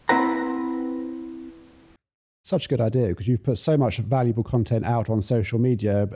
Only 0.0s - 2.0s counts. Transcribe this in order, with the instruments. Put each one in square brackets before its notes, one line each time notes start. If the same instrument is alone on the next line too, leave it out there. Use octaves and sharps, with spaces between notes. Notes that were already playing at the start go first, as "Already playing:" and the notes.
[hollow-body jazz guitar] C4 E4 B4 F#5 A#5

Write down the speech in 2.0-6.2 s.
Such a good idea because you've put so much valuable content out on social media.